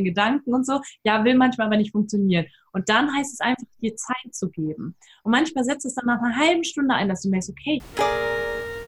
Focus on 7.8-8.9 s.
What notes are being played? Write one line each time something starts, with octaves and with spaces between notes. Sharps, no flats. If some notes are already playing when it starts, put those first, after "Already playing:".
A#2 G#4 A#4 D5